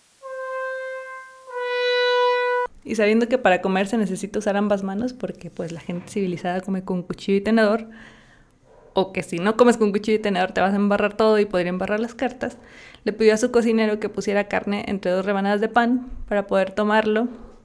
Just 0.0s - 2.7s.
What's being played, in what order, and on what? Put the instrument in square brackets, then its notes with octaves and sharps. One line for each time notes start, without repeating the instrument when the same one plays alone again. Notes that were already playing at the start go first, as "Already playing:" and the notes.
[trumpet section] C5
B4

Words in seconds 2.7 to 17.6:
Y sabiendo que para comer se necesita usar ambas manos, porque pues la gente civilizada come con cuchillo y tenedor, o que si no comes con cuchillo y tenedor te vas a embarrar todo y podría embarrar las cartas, le pidió a su cocinero que pusiera carne entre dos rebanadas de pan para poder tomarlo